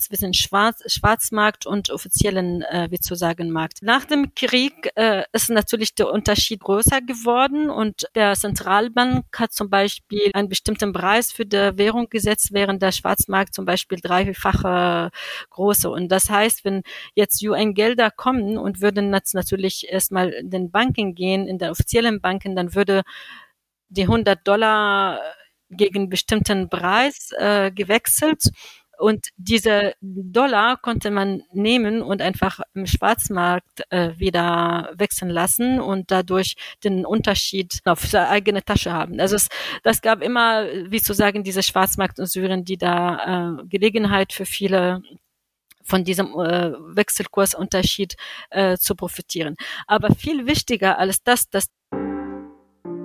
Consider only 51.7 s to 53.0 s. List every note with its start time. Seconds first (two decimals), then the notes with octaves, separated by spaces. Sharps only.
51.92 D2 D3 G3 C4 A4
52.85 F3 D4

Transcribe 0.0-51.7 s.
zwischen Schwarz, Schwarzmarkt und offiziellen, äh, wie zu sagen, Markt. Nach dem Krieg äh, ist natürlich der Unterschied größer geworden und der Zentralbank hat zum Beispiel einen bestimmten Preis für die Währung gesetzt, während der Schwarzmarkt zum Beispiel dreifache große. Und das heißt, wenn jetzt UN-Gelder kommen und würden jetzt natürlich erstmal in den Banken gehen, in den offiziellen Banken, dann würde die 100 Dollar gegen bestimmten Preis äh, gewechselt und diese Dollar konnte man nehmen und einfach im Schwarzmarkt äh, wieder wechseln lassen und dadurch den Unterschied auf seine eigene Tasche haben. Also es, das gab immer, wie zu sagen, diese Schwarzmarkt in Syrien, die da äh, Gelegenheit für viele von diesem äh, Wechselkursunterschied äh, zu profitieren. Aber viel wichtiger als das, dass